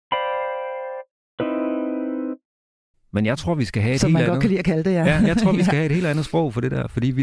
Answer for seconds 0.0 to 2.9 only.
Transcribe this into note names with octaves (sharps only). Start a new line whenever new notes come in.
C5 D5 F5 G5 B5
C4 D#4 E4 B4